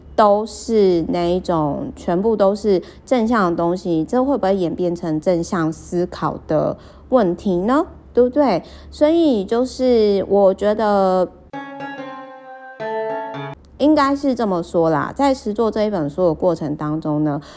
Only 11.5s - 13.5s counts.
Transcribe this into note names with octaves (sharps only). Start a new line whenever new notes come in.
C#4
C#4
C4
A3
C#4
C#3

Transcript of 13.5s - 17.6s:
应该是这么说啦。在实作这一本书的过程当中呢，